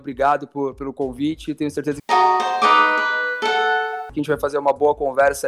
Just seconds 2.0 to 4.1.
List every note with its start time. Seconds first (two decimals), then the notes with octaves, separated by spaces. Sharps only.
2.09 F#4 A4 D#5 A#5
2.40 C5
2.62 D#4 B4 D#5 D6
2.98 B4
3.42 A4 F#5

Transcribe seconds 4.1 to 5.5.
que a gente vai fazer uma boa conversa